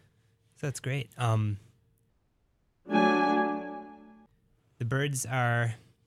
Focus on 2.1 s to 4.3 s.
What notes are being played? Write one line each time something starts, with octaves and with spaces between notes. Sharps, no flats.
F#3 A3 D4 G#5